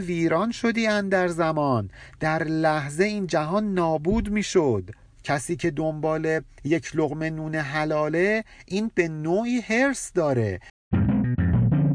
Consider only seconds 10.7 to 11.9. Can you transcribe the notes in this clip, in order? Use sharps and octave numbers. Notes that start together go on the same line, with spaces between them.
F2 G#2 C3 G3
B1 G#3 B3 C4
B2
F2 G#2
G#1 A#2 F#3 A3
D3 F3 C4 C#4